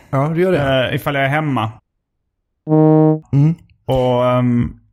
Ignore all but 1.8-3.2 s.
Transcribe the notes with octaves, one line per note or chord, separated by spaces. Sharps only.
D#3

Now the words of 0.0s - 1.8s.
Ja, du gör det? Uh, ifall jag är hemma.